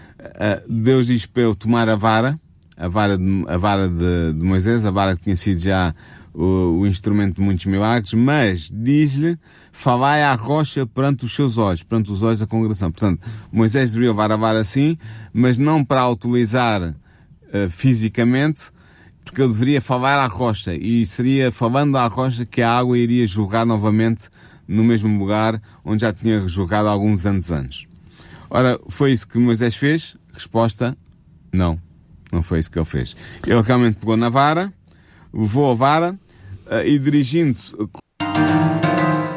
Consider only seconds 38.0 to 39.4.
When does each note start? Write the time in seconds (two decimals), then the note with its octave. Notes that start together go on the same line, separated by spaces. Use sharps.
38.20 G2 D#4 F5 A#5 C6
38.35 D#3 G3 A#3 D#4 E4 G4
38.47 A2 E3 G3
38.83 D#3 F3 F#3 B3 E4 F4
38.97 B4 C5 D#5 E5 G5 G#5